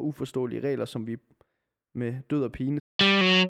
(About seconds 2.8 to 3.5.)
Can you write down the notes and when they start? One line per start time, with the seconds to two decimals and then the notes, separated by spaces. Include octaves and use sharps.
3.01 G3
3.21 F#3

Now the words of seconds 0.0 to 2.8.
uforståelige regler, som vi med død og pine